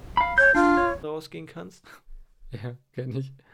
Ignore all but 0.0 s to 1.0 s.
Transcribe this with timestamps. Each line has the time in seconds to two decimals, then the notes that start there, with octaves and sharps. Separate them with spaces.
0.17 F5 B5
0.38 C#5 G6
0.55 D4 F4
0.77 C#5